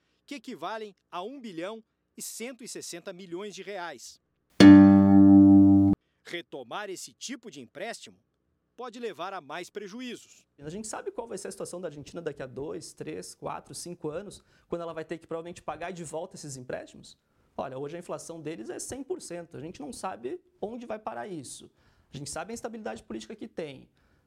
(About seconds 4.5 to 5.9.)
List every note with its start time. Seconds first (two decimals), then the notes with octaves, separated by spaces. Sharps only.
4.60 G2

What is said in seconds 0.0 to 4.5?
que equivalem a 1 bilhão e 160 milhões de reais.